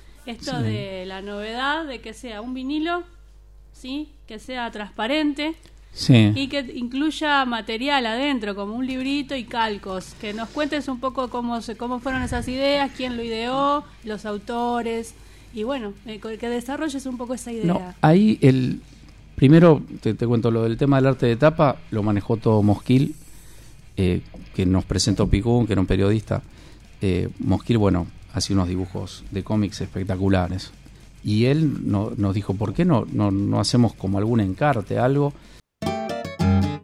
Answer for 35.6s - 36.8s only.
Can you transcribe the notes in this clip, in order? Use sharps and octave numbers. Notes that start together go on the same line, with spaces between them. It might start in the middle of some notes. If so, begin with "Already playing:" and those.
A3 G4
A#3 D5 E5
C#5
F#2 G3 G4 G#4
D3 D4 G#4